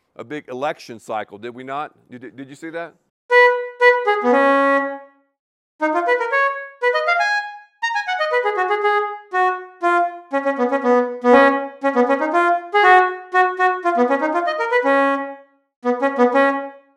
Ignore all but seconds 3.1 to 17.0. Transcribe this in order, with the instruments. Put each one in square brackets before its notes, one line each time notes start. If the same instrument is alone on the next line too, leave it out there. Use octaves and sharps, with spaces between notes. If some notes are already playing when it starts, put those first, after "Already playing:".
[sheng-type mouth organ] B4
B4
G#4
B3
C#4
D#4
F4
B4
A#4
C#5
B4
D#5
F5
G#5
A#5
G#5
F#5
D#5
B4
G#4
F#4
G#4
G#4
F#4
F4
C#4
C#4
B3
C#4
B3
B3
C#4
C#4
B3
C#4
D#4
F4
G#4
F#4
F#4
F#4
F4
B3
C#4
D#4
F4
D#5
A#4
B4
C#4
B3
C#4
B3
C#4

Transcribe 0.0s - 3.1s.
a big election cycle, did we not? Did, did you see that?